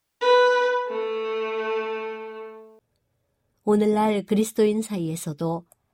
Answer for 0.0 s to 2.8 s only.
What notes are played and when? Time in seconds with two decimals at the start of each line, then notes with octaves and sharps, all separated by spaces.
0.21 B4
0.88 A3